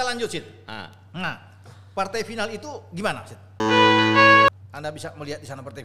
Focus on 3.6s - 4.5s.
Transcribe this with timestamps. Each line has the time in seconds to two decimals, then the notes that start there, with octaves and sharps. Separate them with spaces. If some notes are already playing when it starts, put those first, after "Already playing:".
Already playing: A2
3.70 B4
4.15 C#5